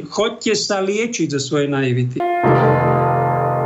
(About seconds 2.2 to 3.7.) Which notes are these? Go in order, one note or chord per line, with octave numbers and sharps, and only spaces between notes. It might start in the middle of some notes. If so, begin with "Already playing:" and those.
Already playing: F4
F1 F2 D#3 G3